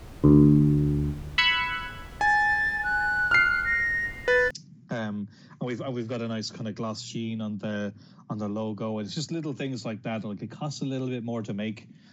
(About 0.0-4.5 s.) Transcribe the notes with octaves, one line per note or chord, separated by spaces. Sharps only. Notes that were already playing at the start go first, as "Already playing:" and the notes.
D2
B5 E6 F#6 G#6 C#7
G#5 A6
F#6
F6 C7
A#6
B4 A6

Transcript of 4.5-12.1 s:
Um, and we've and we've got a nice kind of gloss sheen on the on the logo, and it's just little things like that. Like it costs a little bit more to make,